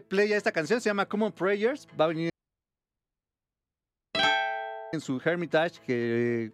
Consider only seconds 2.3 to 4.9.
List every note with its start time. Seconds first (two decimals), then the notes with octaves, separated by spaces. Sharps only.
4.15 E5
4.19 G5
4.23 A4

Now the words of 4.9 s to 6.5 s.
en su Hermitage que